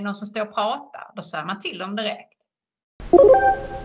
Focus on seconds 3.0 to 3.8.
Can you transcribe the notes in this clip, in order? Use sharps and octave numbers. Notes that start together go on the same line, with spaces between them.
F4
C#5
G#4
C5
G5